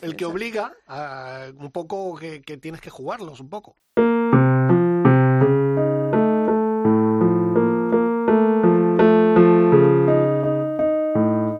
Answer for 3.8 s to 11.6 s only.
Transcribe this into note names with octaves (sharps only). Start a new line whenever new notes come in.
A#3
C3
F3
C3
C#3
D#4
A3
A3
A2
F3
A#3
A#3
A3
F3
A3
F3
C#3
D#4
D#4
D#4
A2